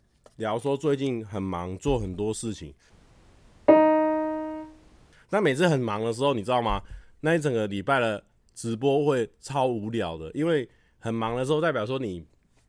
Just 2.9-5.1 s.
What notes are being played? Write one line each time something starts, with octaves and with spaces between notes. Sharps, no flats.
D#4